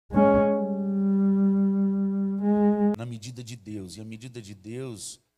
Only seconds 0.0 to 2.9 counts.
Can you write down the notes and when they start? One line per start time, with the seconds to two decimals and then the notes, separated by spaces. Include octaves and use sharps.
0.11 G#3 C#4
0.56 G3
2.42 G#3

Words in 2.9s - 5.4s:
na medida de Deus. E a medida de Deus